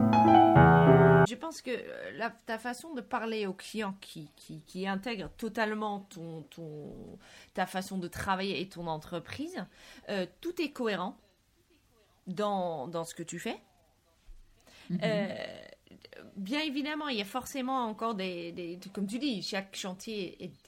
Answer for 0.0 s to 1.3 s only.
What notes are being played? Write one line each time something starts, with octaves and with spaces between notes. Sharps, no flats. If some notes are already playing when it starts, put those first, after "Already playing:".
Already playing: A2 B3
G#5
E4 G5
F#5
E2
C3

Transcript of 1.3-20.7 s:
Je pense que euh, la, ta façon de parler aux clients qui, qui, qui intègre totalement ton, ton, ta façon de travailler et ton entreprise, euh, tout est cohérent dans, dans ce que tu fais. Euh, bien évidemment, il y a forcément encore des, des- comme tu dis, chaque chantier est,